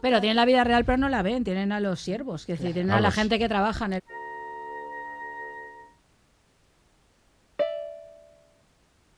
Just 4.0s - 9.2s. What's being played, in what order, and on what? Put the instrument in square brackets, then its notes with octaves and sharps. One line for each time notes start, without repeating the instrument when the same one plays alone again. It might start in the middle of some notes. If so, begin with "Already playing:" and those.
[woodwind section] D2 A#5
[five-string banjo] D5 E5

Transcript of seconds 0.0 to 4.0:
pero tienen la vida real, pero no la ven. Tienen a los siervos, que es decir, tienen a la gente que trabaja en el